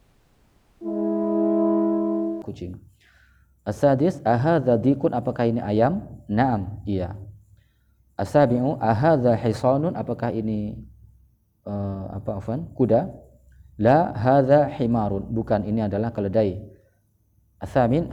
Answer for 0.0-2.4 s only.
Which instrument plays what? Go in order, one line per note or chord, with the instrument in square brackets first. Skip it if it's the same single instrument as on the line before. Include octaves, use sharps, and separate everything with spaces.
[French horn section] G#3 E4